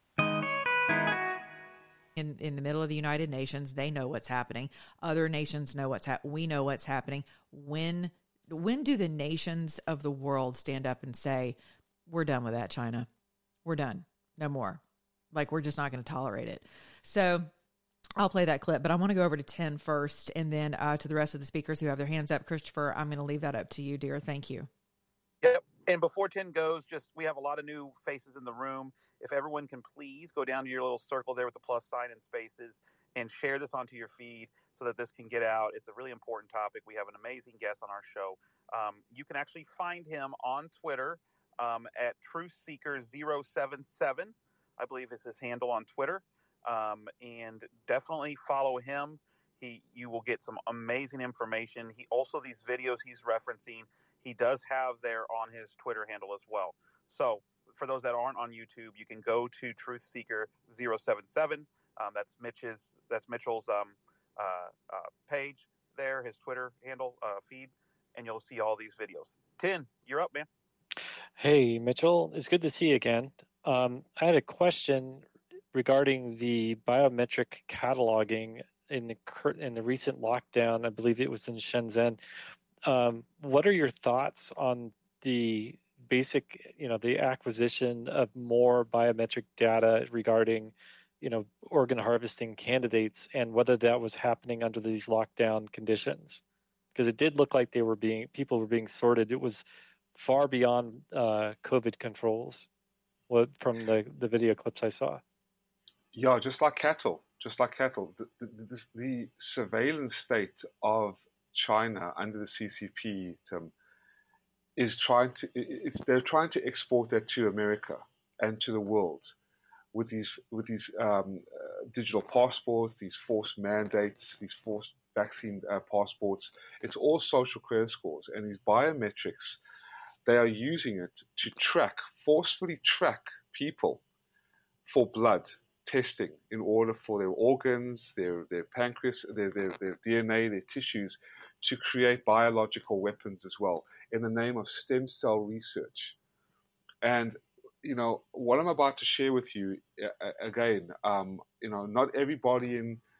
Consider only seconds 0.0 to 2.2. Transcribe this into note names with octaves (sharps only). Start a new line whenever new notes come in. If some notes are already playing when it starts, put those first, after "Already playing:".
D#3 G#3 B3 D#4 D#5
C#5
B4
D#3 G#3 B3 D#4 E4
G#4
F#4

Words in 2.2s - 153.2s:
in, in the middle of the United Nations. They know what's happening. Other nations know what's happening. We know what's happening. When when do the nations of the world stand up and say, "We're done with that, China. We're done. No more." Like we're just not going to tolerate it. So I'll play that clip, but I want to go over to 10 first and then uh, to the rest of the speakers who have their hands up. Christopher, I'm going to leave that up to you, dear. Thank you. Yep. And before 10 goes, just we have a lot of new faces in the room. If everyone can please go down to your little circle there with the plus sign and spaces and share this onto your feed so that this can get out. It's a really important topic. We have an amazing guest on our show. Um, you can actually find him on Twitter um, at TruthSeeker077, I believe is his handle on Twitter um, and definitely follow him. He, you will get some amazing information. He also these videos he's referencing, he does have there on his Twitter handle as well. So for those that aren't on YouTube, you can go to Truth Seeker 077. Um, that's Mitch's. That's Mitchell's um, uh, uh, page there, his Twitter handle uh, feed, and you'll see all these videos. Tin, you're up, man. Hey, Mitchell. It's good to see you again. Um, I had a question regarding the biometric cataloging in the in the recent lockdown. I believe it was in Shenzhen. Um, what are your thoughts on the basic, you know, the acquisition of more biometric data regarding, you know, organ harvesting candidates, and whether that was happening under these lockdown conditions? Because it did look like they were being people were being sorted. It was far beyond uh, COVID controls. From the the video clips I saw. Yeah, just like cattle, just like cattle. The, the, the, surveillance state of China under the CCP term is trying to. They're trying to export that to America and to the world with these with these um, uh, digital passports, these forced mandates, these forced vaccine uh, passports. It's all social credit scores, and these biometrics. They are using it to track, forcefully track people for blood testing in order for their organs, their their pancreas, their, their their DNA, their tissues, to create biological weapons as well in the name of stem cell research. And you know, what I'm about to share with you again, um, you know, not everybody in